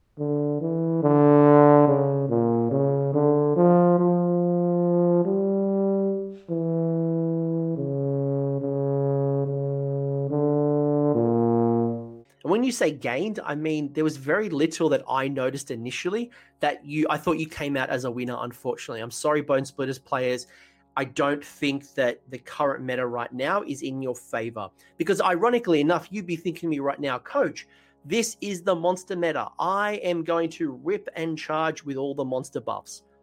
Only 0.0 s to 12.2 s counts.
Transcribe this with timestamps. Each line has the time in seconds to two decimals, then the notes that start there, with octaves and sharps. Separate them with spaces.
0.19 D3
0.61 E3
1.03 D3
1.88 C#3
2.29 A#2
2.71 C#3
3.14 D3
3.56 F3
3.98 F3
5.25 G3
6.50 E3
7.77 C#3
8.61 C#3
9.46 C#3
10.30 D3
11.14 A#2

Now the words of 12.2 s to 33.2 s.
And when you say gained, I mean there was very little that I noticed initially that you I thought you came out as a winner, unfortunately. I'm sorry, Bone Splitters players. I don't think that the current meta right now is in your favor. Because ironically enough, you'd be thinking me right now, coach, this is the monster meta. I am going to rip and charge with all the monster buffs.